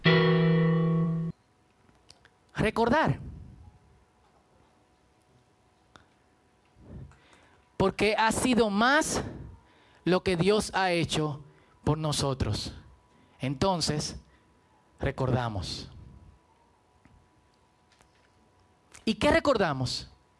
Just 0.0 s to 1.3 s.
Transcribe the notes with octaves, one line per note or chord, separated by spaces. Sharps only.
E3 F#4 A#4 B4